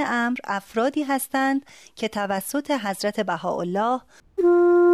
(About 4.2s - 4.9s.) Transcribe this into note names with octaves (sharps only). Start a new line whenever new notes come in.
G4
F4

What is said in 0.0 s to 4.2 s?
امر افرادی هستند که توسط حضرت بهاءالله